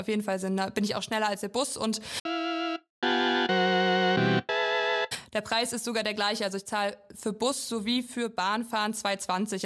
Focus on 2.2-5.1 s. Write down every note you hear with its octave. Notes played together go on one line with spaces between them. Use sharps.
E4 F5
B3 F4 G4 F#5 G#5 A5
F#3 F#4 A#4 C5 F#5
B2 E3 G3 C4 F#4 G4
G#4 B4 E5 A5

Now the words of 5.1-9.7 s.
der Preis ist sogar der gleiche. Also ich zahle für Bus sowie für Bahnfahren 2,20.